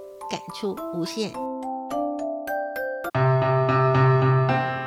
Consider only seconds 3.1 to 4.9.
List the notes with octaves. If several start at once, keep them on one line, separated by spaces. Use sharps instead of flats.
C3
C3
C3
C3
C3
C4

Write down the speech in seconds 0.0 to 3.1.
感触无限。